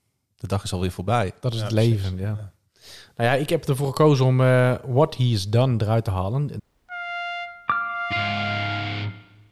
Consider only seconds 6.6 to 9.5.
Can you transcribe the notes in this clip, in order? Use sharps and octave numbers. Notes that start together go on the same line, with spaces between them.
F5
F5 D6 F6
G#2 F4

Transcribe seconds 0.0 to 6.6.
de dag is alweer voorbij. Dat is Ja, het precies. leven, ja. Nou ja, ik heb ervoor gekozen om eh, What He Has Done eruit te halen.